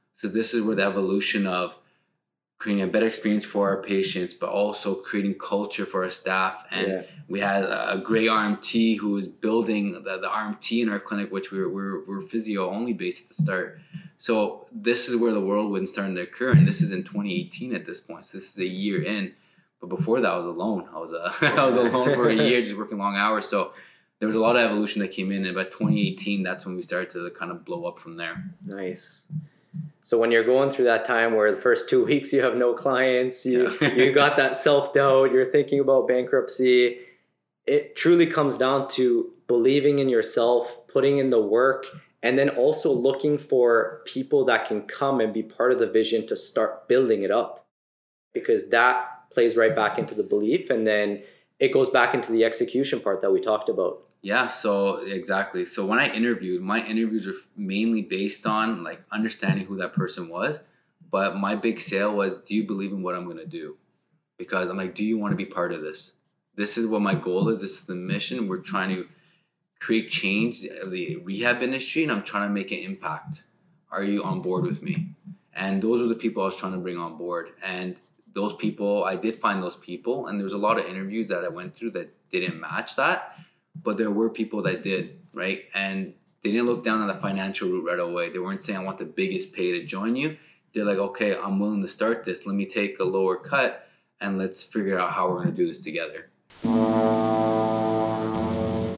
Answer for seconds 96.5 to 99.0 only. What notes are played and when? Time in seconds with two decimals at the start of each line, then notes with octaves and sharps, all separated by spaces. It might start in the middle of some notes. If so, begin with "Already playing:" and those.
96.64 A#1 A2 A#3 B3
98.34 D#1 F#2 A#2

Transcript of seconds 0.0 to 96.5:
So this is where the evolution of creating a better experience for our patients, but also creating culture for our staff. And Yeah. We had a great RMT who was building the, the RMT in our clinic, which we were, we were, we were physio only based at the start. So this is where the whirlwind starting to occur, and this is in 2018 at this point. So this is a year in. But before that, I was alone. I was uh, I was alone for a year, just working long hours. So there was a lot of evolution that came in, and by 2018, that's when we started to kind of blow up from there. Nice. So when you're going through that time where the first two weeks you have no clients, you Yeah. you got that self doubt, you're thinking about bankruptcy. It truly comes down to believing in yourself, putting in the work, and then also looking for people that can come and be part of the vision to start building it up. Because that plays right back into the belief, and then it goes back into the execution part that we talked about. Yeah, so exactly. So when I interviewed, my interviews were mainly based on like understanding who that person was. But my big sale was, do you believe in what I'm gonna do? Because I'm like, do you want to be part of this? This is what my goal is. This is the mission. We're trying to create change the rehab industry, and I'm trying to make an impact. Are you on board with me? And those were the people I was trying to bring on board. And those people, I did find those people, and there was a lot of interviews that I went through that didn't match that but there were people that did right and they didn't look down on the financial route right away they weren't saying i want the biggest pay to join you they're like okay i'm willing to start this let me take a lower cut and let's figure out how we're going to do this together